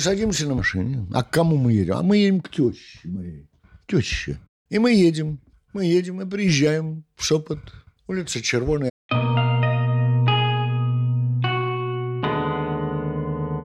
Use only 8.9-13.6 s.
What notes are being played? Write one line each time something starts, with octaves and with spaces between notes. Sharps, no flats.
B2 A#3 D#5
F5
D#5
G#4
F#4
D#2 D3 G#3 B3